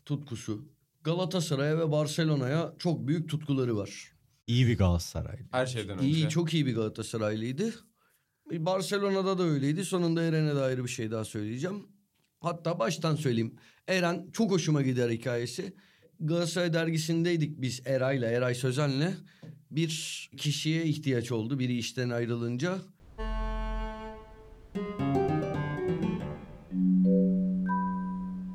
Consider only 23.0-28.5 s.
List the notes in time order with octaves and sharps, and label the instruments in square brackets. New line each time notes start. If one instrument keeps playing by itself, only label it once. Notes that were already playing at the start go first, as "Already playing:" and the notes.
[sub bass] F1 [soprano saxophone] A3
[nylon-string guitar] G#3
C#3
G4
D#3
D5
D3
F#4
E3
A3
D2
[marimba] F#3 C#4
C#4 G4 B4 D5
B5 G6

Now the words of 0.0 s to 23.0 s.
Tutkusu. Galatasaray'a ve Barcelona'ya çok büyük tutkuları var. İyi bir Galatasaraylı. Her şeyden önce. İyi, çok iyi bir Galatasaraylıydı. E, Barcelona'da da öyleydi. Sonunda Eren'e dair bir şey daha söyleyeceğim. Hatta baştan söyleyeyim. Eren çok hoşuma gider hikayesi. Galatasaray dergisindeydik biz Eray'la, Eray Sözen'le. Bir kişiye ihtiyaç oldu biri işten ayrılınca.